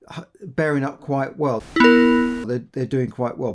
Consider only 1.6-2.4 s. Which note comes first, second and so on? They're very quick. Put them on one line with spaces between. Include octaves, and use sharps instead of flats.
E4 B3 A#4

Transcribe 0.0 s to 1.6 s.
bearing up quite well.